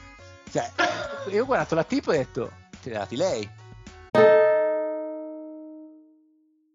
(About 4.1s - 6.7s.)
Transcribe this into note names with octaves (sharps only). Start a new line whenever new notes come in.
D#4 A4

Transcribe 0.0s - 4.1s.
Cioè, io ho guardato la tipa e ho detto, te li ha dati lei?